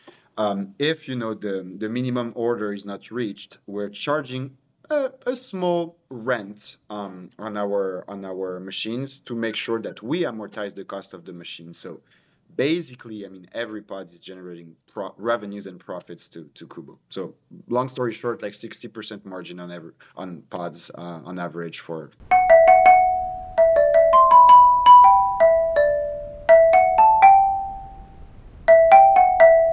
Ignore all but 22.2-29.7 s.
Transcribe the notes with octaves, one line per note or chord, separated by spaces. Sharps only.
F#5
E5
F#5
F#5
E5
D5
E5
C6
B5
B5
B5
G5
E5
D5
E5
F#5
A5
G5
E5
G5
F#5
E5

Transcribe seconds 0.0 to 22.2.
um, if you know the the minimum order is not reached, we're charging a, a small rent um, on our on our machines to make sure that we amortize the cost of the machine. So basically, I mean, every pod is generating pro- revenues and profits to to Kubo. So long story short, like sixty percent margin on every on pods uh, on average for